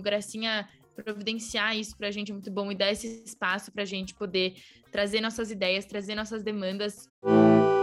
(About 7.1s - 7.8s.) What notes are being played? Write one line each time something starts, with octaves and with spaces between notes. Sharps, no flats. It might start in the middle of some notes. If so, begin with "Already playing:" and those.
A2 E3 A3 G4 B4